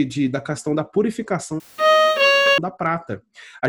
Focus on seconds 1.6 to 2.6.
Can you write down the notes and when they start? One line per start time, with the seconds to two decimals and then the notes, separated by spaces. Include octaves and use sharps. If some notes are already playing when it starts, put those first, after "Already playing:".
1.80 D#5
2.20 C#5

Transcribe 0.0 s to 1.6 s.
de, da questão da purificação